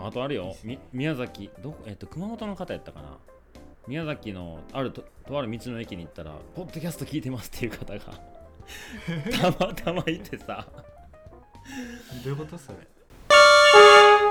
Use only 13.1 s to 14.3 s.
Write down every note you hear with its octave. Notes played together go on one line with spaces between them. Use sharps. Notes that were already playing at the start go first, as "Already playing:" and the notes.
D5 C#6 F6
G#4